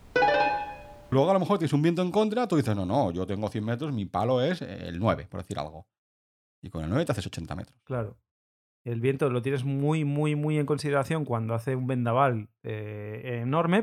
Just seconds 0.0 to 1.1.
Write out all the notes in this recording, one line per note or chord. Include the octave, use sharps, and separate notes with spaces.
B4
G#5
D5
C5
G#5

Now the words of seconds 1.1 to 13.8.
luego a lo mejor tienes un viento en contra, tú dices, no, no, yo tengo 100 metros, mi palo es el 9, por decir algo. Y con el 9 te haces 80 metros. Claro. El viento lo tienes muy, muy, muy en consideración cuando hace un vendaval eh, enorme,